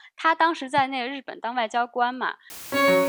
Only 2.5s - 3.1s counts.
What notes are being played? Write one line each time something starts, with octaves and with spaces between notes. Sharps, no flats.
C#4 C#5
F#3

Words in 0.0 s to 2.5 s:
他当时在那个日本当外交官嘛，